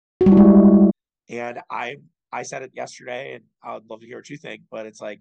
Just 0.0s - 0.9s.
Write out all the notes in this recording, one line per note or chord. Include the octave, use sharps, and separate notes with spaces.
F#4
G3
E4
G#3